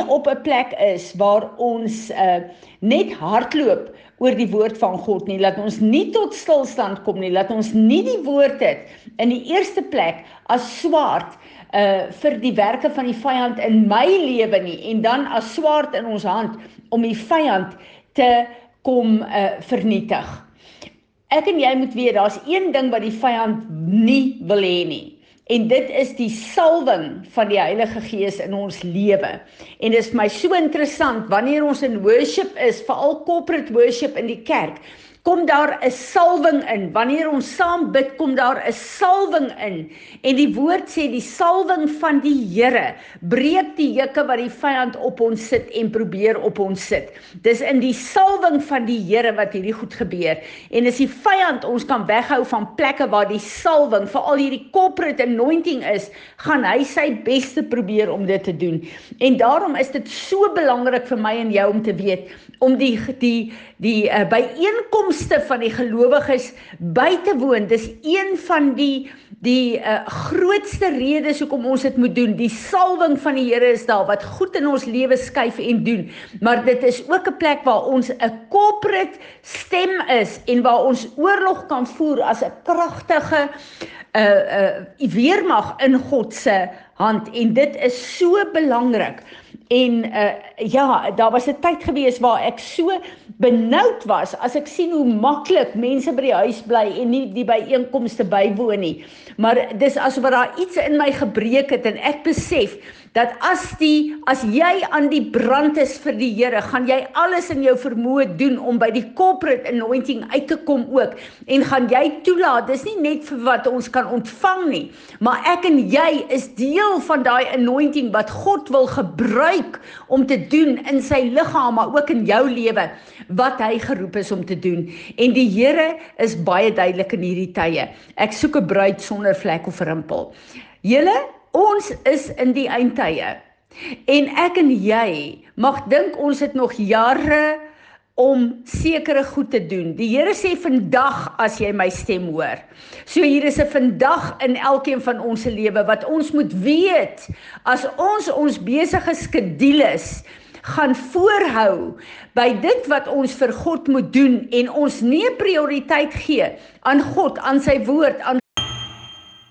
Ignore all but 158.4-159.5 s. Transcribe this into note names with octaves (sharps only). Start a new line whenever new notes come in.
G7